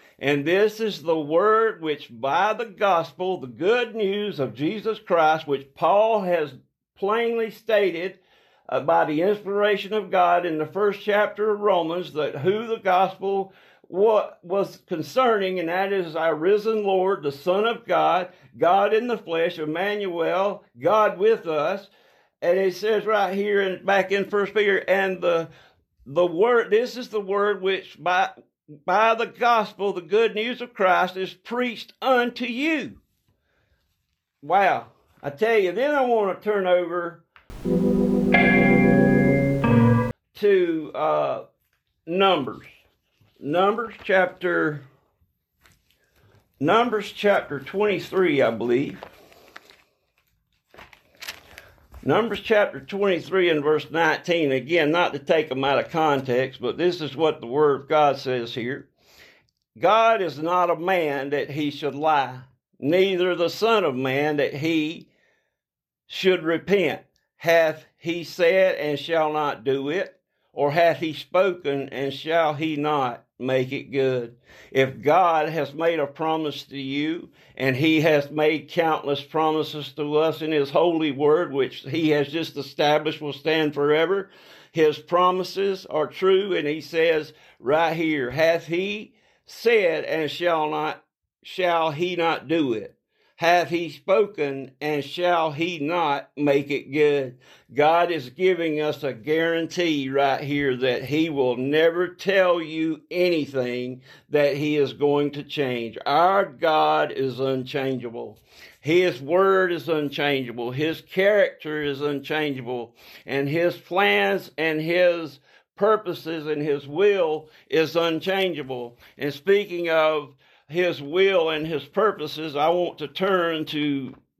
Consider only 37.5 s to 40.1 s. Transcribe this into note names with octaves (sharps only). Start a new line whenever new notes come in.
F3 G3 B3
C#3 C#5 F5 G5
A#2 A#3 B4